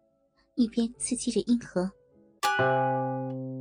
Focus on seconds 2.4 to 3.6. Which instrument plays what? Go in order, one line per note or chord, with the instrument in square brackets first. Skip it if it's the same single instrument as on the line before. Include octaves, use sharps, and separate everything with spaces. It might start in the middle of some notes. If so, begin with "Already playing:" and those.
[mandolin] G4 G#5 F#6
[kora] C3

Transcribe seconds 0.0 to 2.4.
一边刺激着阴核，